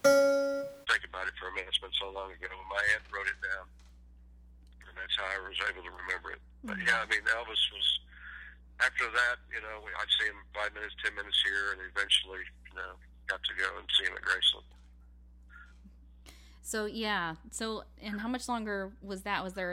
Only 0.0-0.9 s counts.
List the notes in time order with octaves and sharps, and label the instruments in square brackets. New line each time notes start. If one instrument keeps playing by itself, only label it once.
[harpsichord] C#4 C#5